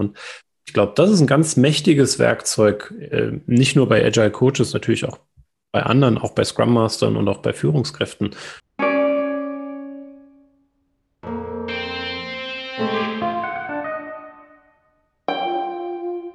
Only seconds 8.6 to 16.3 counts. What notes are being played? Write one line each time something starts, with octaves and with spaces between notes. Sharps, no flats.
C#4 D5
F2 A#3
C5 G5
G#3 A3 C4
G4 G#4
F4
F#5
F#5
D4
D#5
G5
F4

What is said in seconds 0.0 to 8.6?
Und ich glaube, das ist ein ganz mächtiges Werkzeug, äh, nicht nur bei Agile Coaches, natürlich auch bei anderen, auch bei Scrum Mastern und auch bei Führungskräften.